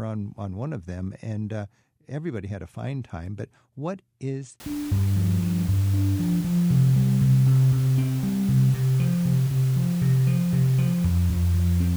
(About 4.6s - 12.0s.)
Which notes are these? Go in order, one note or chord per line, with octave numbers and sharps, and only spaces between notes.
D4
G2
F3
G2
G2
D4
F3
F3
C3
G3
C3
C3
C3
C4
G3
C3
C3
F3
C3
C3
F3
C3
F3
C3
F3
F2
F2
F3
C4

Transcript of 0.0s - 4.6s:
on, on one of them, and uh, everybody had a fine time. But what is